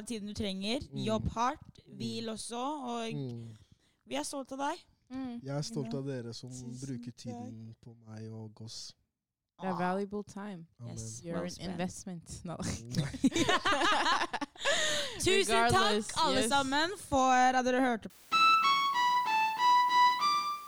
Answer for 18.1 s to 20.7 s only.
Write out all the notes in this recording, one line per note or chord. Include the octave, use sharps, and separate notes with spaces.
E6
C#6
B5
A5
B5
B5
D6